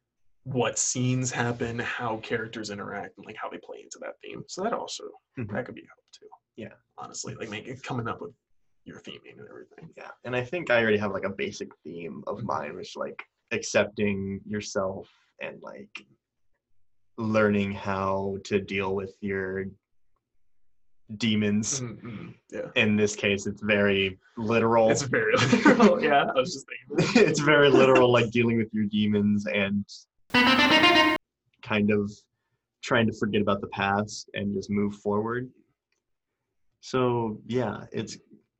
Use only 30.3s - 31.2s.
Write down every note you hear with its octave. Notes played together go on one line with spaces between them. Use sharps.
B3
C4
D4
D#4
F4
D#4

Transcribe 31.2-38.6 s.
kind of trying to forget about the past and just move forward. So yeah, it's